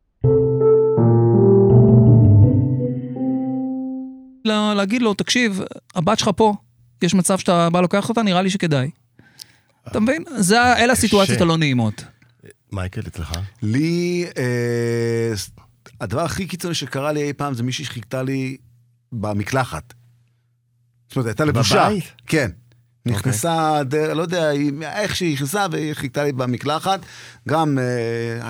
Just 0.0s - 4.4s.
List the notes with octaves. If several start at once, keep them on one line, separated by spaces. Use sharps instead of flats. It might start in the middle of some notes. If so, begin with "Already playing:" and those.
C3 A4
A4
A#2
G3
B2 A3
B2
A#2 D3
G#2
C3 B3
B3
C4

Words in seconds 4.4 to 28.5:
לה, להגיד לו, תקשיב, הבת שלך פה, יש מצב שאתה בא לוקח אותה, נראה לי שכדאי. אתה מבין? זה, אלה הסיטואציות. הלא נעימות. מייקל, אצלך? לי, אה, הדבר הכי קיצוני שקרה לי אי פעם זה מישהי שחיכתה לי במקלחת. זאת אומרת, הייתה לבושה. בבית? כן. נכנסה, דר, לא יודע, היא- איך שהיא נכנסה והיא חיכתה לי במקלחת. גם, אה,